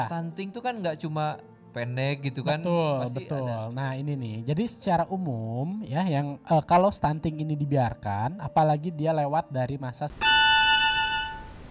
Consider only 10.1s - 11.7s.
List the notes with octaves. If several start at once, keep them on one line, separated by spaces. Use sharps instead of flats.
A5 F#6